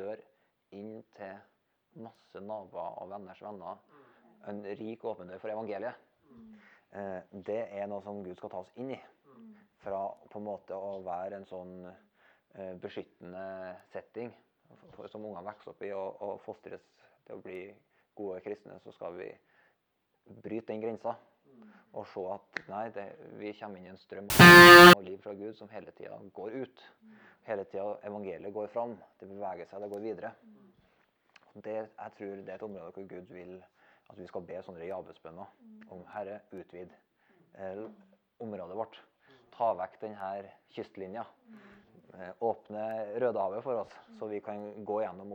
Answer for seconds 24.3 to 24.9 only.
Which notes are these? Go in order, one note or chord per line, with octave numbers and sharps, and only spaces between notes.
F3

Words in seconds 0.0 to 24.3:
dør inn til masse naboer og venners venner en rik åpen dør for evangeliet. Eh, det er noe som Gud skal ta oss inn i. Fra på en måte å være en sånn eh, beskyttende setting for, som ungene vokser opp i og, og fostres til å bli gode kristne, så skal vi bryte den grensa. Og se at nei, det, vi kommer inn i en strøm